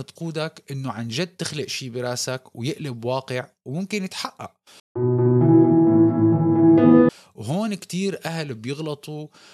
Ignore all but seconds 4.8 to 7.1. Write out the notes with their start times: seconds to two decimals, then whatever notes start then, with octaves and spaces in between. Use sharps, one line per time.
4.95 B2
5.18 B2
5.41 E3
5.64 E3
5.87 A2
6.10 A2
6.32 E3
6.55 E3
6.78 E3 B3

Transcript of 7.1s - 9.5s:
وهون كتير أهل بيغلطوا